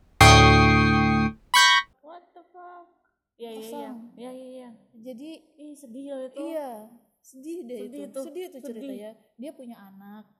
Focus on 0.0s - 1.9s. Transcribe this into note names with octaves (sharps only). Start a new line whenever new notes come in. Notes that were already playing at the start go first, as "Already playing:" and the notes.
D2 A2 G5 C#6 D#6 C7
B5 C#6 G6 A#6